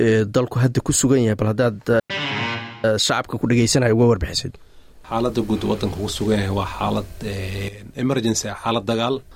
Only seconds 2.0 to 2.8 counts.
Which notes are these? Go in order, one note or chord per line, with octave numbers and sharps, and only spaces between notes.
G3
D3
C#3
G#2
A#2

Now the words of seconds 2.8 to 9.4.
shacabka ku dhegeysanaya uga warbixisid xaalada guud wadanka ku sugan yahay waa xaalad emergency xaalad dagaal.